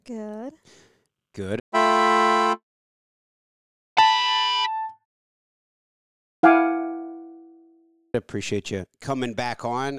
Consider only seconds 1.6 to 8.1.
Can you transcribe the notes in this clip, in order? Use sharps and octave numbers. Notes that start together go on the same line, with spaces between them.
A3 F4 E5 G5 B5
G#4 A5 B5
E4 F5 F#5 G#5 D6